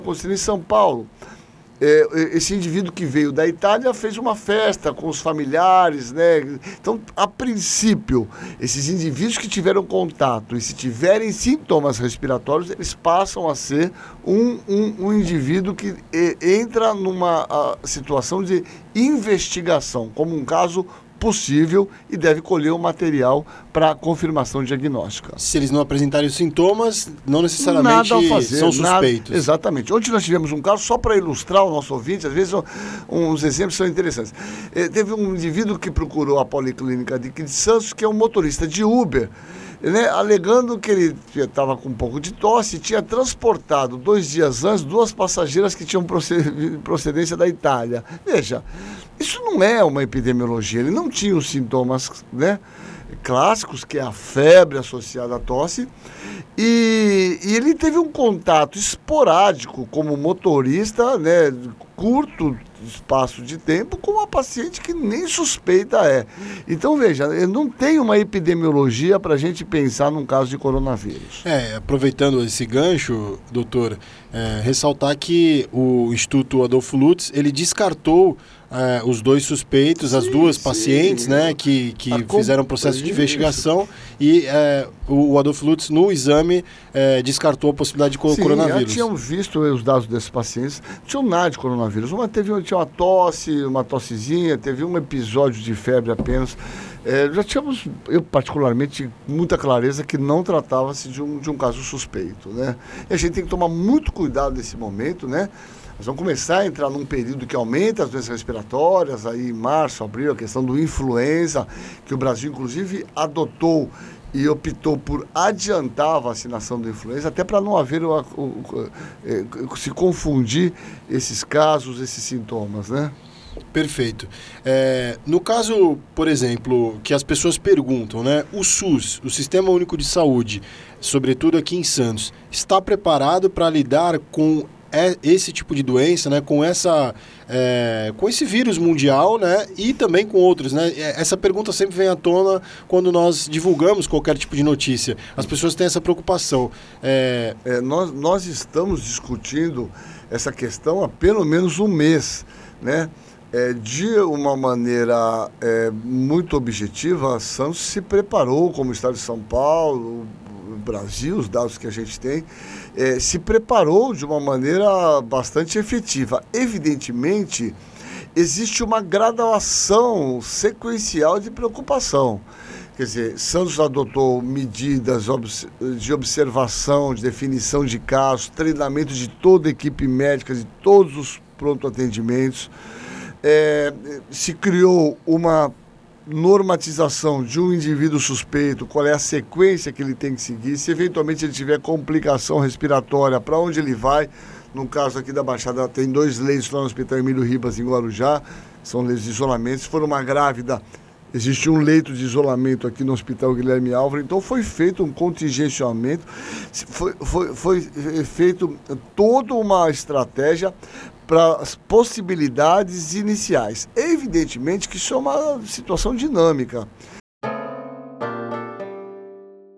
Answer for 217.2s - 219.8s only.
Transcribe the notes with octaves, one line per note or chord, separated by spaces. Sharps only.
C#3 A3 B3 C4
A#2 D4 F4 G4
D4 A4
G3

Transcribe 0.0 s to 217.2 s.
acontecendo em São Paulo, é, esse indivíduo que veio da Itália fez uma festa com os familiares, né? Então, a princípio, esses indivíduos que tiveram contato e se tiverem sintomas respiratórios, eles passam a ser um, um, um indivíduo que entra numa situação de investigação, como um caso possível e deve colher o material para confirmação diagnóstica. Se eles não apresentarem os sintomas, não necessariamente fazer, são suspeitos. Nada, exatamente. Ontem nós tivemos um caso, só para ilustrar o nosso ouvinte, às vezes uns exemplos são interessantes. Eh, teve um indivíduo que procurou a Policlínica de, de Santos, que é um motorista de Uber, né, alegando que ele estava com um pouco de tosse e tinha transportado dois dias antes duas passageiras que tinham procedência da Itália. Veja, isso não é uma epidemiologia, ele não tinha os sintomas né, clássicos, que é a febre associada à tosse, e, e ele teve um contato esporádico como motorista, né, curto espaço de tempo com uma paciente que nem suspeita é. Então, veja, não tem uma epidemiologia para a gente pensar num caso de coronavírus. É, aproveitando esse gancho, doutor, é, ressaltar que o Instituto Adolfo Lutz, ele descartou é, os dois suspeitos, sim, as duas sim. pacientes, né, que, que fizeram processo de investigação e é, o, o Adolfo Lutz, no exame, é, descartou a possibilidade de sim, coronavírus. Já tínhamos visto os dados desses pacientes, não tinham nada de coronavírus. Uma teve tinha uma tosse, uma tossezinha, teve um episódio de febre apenas. É, já tínhamos, eu particularmente, muita clareza que não tratava-se de um, de um caso suspeito, né? E a gente tem que tomar muito cuidado nesse momento, né? Nós vamos começar a entrar num período que aumenta as doenças respiratórias, aí em março, abril, a questão do influenza, que o Brasil, inclusive, adotou e optou por adiantar a vacinação do influenza, até para não haver o, o, o, é, se confundir esses casos, esses sintomas, né? Perfeito. É, no caso, por exemplo, que as pessoas perguntam, né? O SUS, o Sistema Único de Saúde, sobretudo aqui em Santos, está preparado para lidar com esse tipo de doença, né? Com essa, é, com esse vírus mundial, né? E também com outros, né? É, essa pergunta sempre vem à tona quando nós divulgamos qualquer tipo de notícia. As pessoas têm essa preocupação. É... é nós, nós estamos discutindo essa questão há pelo menos um mês, né? É, de uma maneira é, muito objetiva, a Santos se preparou, como Estado de São Paulo, Brasil, os dados que a gente tem, é, se preparou de uma maneira bastante efetiva. Evidentemente, existe uma graduação sequencial de preocupação. Quer dizer, Santos adotou medidas de observação, de definição de casos, treinamento de toda a equipe médica, de todos os pronto-atendimentos é, se criou uma normatização de um indivíduo suspeito, qual é a sequência que ele tem que seguir, se eventualmente ele tiver complicação respiratória, para onde ele vai. No caso aqui da Baixada, tem dois leitos lá no Hospital Emílio Ribas, em Guarujá, são leitos de isolamento. Se for uma grávida, existe um leito de isolamento aqui no Hospital Guilherme Álvaro, então foi feito um contingenciamento, foi, foi, foi feito toda uma estratégia para as possibilidades iniciais. Evidentemente que isso é uma situação dinâmica.